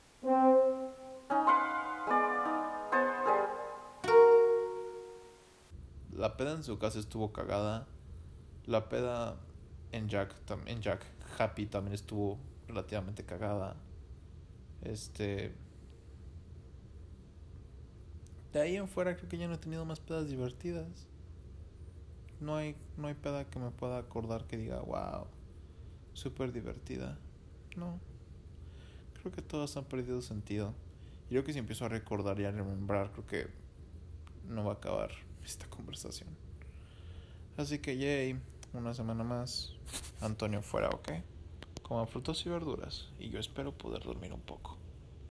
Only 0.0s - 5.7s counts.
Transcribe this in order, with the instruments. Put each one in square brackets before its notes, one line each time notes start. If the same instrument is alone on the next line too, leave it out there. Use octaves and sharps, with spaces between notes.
[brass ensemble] C4
[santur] C#4 D#4
B4 F5 F#5 C6
G#3 B3 D5
D#4
B3 C5 F#5 A5
G3 G#4 A#4
[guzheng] F#4 A#4